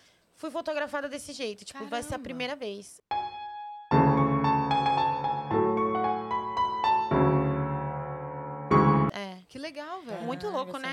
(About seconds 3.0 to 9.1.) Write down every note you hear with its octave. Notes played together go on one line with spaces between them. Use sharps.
G#5
D2 C#3 E3 A3 C#4 A5
C#6
A5
G#5
G#5
A5
G#5
A2 F#3 A3 A5
C#6
F#5
G#5
B5
B5
A5
D2 C#3 F#3 C#4 E4
D2 C#3 E3 G#3 C#6